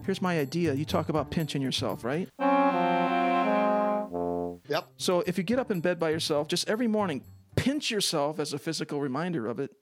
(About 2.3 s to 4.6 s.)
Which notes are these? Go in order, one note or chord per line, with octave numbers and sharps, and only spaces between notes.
F#3 C4 C#4
F3
F4
G#3
F2